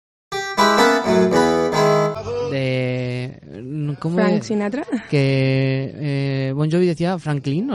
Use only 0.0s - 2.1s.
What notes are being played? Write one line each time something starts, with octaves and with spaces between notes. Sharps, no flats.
G4
G#3 E4 G4 B4 E5
A#3 B3 C#4 E5 F#5 A5
F#2 A2 F#3
E2 E3 B3 B5
D#3 G#3 E4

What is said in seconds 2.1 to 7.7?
de... ¿Cómo Frank? Sinatra. Que eh, Bon Jovi decía Franklin o